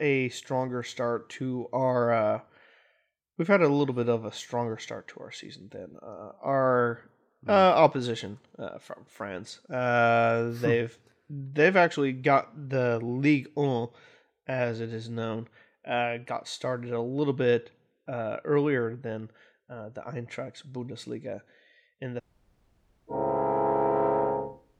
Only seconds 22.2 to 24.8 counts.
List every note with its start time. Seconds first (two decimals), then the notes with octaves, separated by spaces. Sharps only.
23.10 C#2 A2 C4 E4 G#4 A#4